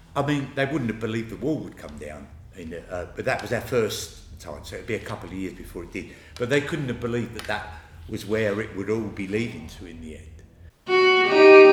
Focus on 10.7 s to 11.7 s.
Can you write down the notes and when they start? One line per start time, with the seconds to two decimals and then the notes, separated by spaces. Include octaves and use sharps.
10.88 F#4
11.28 D#4 G4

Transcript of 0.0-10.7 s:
I mean, they wouldn't have believed the wall would come down. In uh, but that was their first time, so it'd be a couple of years before it did. But they couldn't have believed that that was where it would all be leading to in the end.